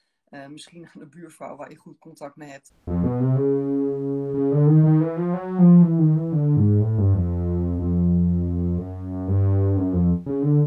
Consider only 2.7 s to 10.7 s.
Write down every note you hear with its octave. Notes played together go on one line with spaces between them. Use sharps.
F2
B2
C3
C#3
C#3
D3
D#3
D#3
E3
F3
F#3
F3
E3
D#3
E3
D3
G#2
A2
G2
F2
F2
F#2
G2
F#2
F2
C#3
D3